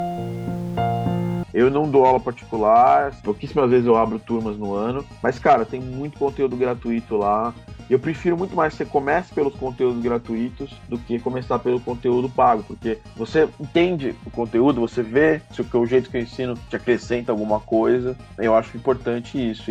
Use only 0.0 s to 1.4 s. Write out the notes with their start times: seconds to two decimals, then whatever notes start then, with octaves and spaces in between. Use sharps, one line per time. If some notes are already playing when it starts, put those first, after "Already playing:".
Already playing: F3 F5
0.18 A#2
0.48 F3
0.77 A#2 F5
1.06 F3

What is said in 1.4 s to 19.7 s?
Eu não dou aula particular, pouquíssimas vezes eu abro turmas no ano, mas cara, tem muito conteúdo gratuito lá. Eu prefiro muito mais que você comece pelos conteúdos gratuitos do que começar pelo conteúdo pago, porque você entende o conteúdo, você vê se o jeito que eu ensino te acrescenta alguma coisa. Eu acho importante isso.